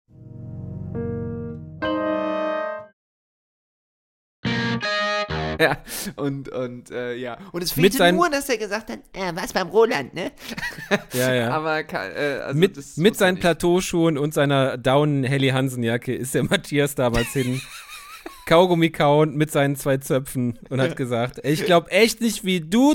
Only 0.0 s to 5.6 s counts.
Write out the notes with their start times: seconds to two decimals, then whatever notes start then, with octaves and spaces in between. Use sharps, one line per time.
0.11 F#1 A#2 D#3
0.95 A#3
1.82 G3 A3 D#4 C5 D5 D#5 G6 F#7
4.45 B1 A#3
4.83 G#4 D#5
5.30 D#2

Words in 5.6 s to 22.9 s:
ja. Und, und äh, ja. Und es fehlte nur, dass er gesagt hat, Äh, was beim Roland, ne? Ja, ja. aber äh, also mit, mit seinen. Plateauschuhen und seiner Down Helly Hansen Jacke ist der Matthias damals hin. Kaugummi kauen mit seinen zwei Zöpfen und hat gesagt, ich glaube echt nicht, wie du